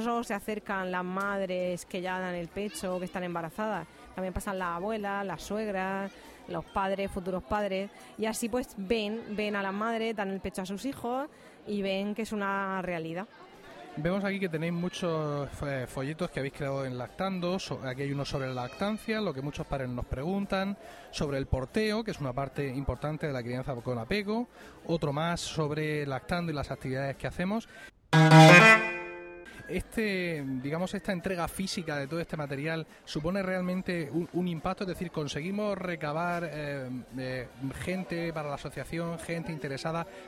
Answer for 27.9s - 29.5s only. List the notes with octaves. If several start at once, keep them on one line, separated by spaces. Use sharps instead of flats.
D#3
D#3
F3
A3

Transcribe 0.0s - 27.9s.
solo se acercan las madres que ya dan el pecho que están embarazadas, también pasan las abuelas, las suegras, los padres, futuros padres, y así pues ven, ven a las madres, dan el pecho a sus hijos y ven que es una realidad. Vemos aquí que tenéis muchos eh, folletos que habéis creado en Lactando. aquí hay uno sobre la lactancia, lo que muchos padres nos preguntan, sobre el porteo, que es una parte importante de la crianza con apego, otro más sobre Lactando y las actividades que hacemos.